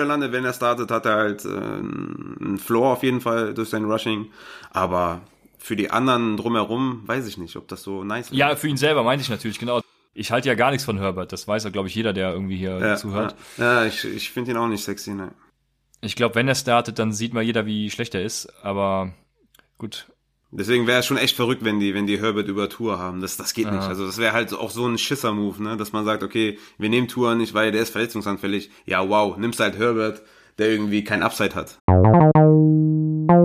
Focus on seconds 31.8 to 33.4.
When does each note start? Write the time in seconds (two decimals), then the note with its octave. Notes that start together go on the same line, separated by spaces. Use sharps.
31.88 F#2
32.04 A2
32.14 F3
32.20 D#3
32.35 D#3
33.29 F3